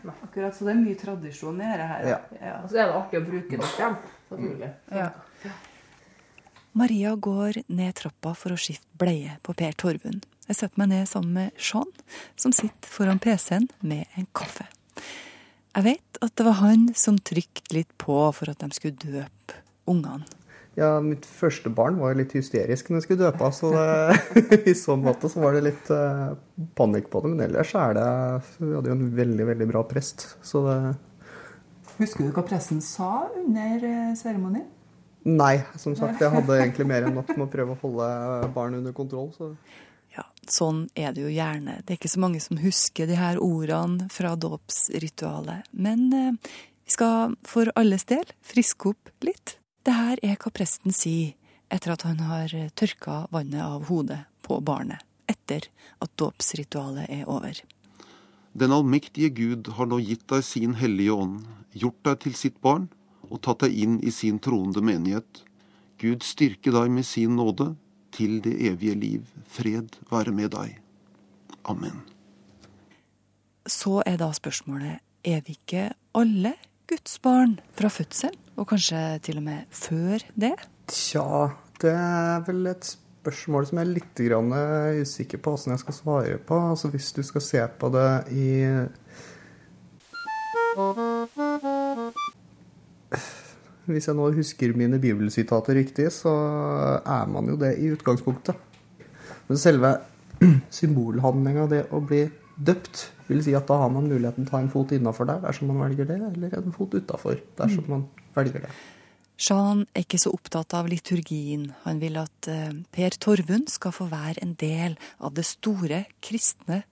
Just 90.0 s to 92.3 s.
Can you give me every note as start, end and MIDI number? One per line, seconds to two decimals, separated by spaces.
90.14 90.25 89
90.27 90.53 81
90.55 90.72 70
90.76 90.91 55
90.96 91.24 58
91.38 91.56 62
91.63 91.93 61
91.95 92.09 58
92.16 92.27 86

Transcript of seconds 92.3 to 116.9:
Hvis jeg nå husker mine bibelsitater riktig, så er man jo det i utgangspunktet. Men selve symbolhandlinga, det å bli døpt, vil si at da har man muligheten til å ta en fot innafor der dersom man velger det, eller en fot utafor dersom man velger det. Jean er ikke så opptatt av liturgien. Han vil at eh, Per Torvund skal få være en del av det store kristne